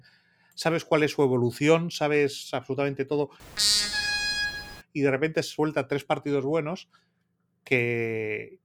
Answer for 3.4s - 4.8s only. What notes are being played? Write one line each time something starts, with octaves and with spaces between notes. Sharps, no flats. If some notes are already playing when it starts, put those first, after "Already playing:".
G#3
G#5